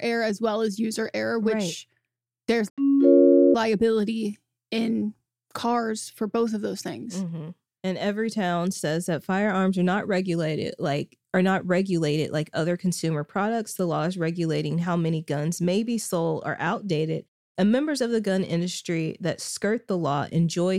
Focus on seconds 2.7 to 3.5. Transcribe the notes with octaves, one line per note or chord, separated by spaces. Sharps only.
C#4
F4 A#4 C#5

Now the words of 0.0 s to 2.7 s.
error as well as user error, which Right. there's